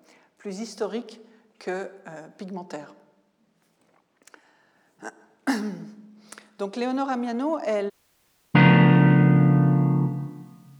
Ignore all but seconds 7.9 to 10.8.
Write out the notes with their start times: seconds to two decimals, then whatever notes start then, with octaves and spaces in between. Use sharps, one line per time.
8.55 C#3 F3 A3 B3 D4 A#4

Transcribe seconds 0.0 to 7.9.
plus historique que pigmentaire. Donc Léonore Amiano,